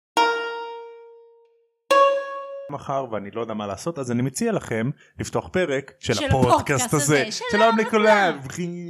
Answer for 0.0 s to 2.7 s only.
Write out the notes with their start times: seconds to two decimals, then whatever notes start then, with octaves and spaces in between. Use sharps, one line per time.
0.17 A#4
1.91 C#5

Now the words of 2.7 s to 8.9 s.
מחר ואני לא יודע מה לעשות אז אני מציע לכם לפתוח פרק של, של הפודקאסט הזה. הזה. שלום לכולם